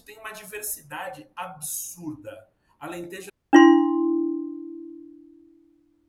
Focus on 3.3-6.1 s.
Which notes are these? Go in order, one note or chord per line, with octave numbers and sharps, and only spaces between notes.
D4 E4 C6